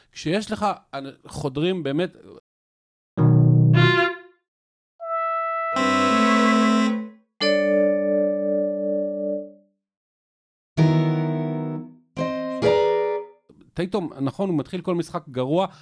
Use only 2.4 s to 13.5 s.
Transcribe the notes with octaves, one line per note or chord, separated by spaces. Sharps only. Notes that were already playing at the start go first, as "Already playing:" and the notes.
B2 D#3 F#3
F4 F#4
E5
G2 C4 B4 C#5
A3
G3 D4 A4 C#5 D5
D#3 F#3 B3 E4 A#4
C4 C5 D#5
G#4 A#4 B4 C#5 D5 A#5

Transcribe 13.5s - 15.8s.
טייטום, נכון, הוא מתחיל כל משחק גרוע,